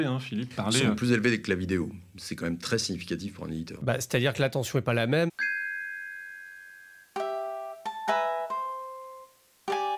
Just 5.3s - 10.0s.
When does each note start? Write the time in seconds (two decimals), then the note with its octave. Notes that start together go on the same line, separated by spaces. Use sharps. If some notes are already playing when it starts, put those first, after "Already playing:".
5.39 G6 G#6 C7 D#7
7.16 G4 E5
7.85 A5
8.08 B4 E5 G#5 A#5
8.50 C5
9.68 G4 D5 G#5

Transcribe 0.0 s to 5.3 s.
Hein, Philippe parlait. Ils sont euh, plus élevés que la vidéo. C'est quand même très significatif pour un éditeur. Bah, C'est-à-dire que l'attention n'est pas la même.